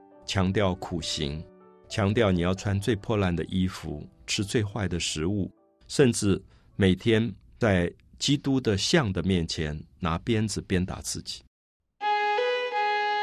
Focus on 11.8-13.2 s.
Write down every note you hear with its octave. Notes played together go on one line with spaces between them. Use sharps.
G#4
B4
G#4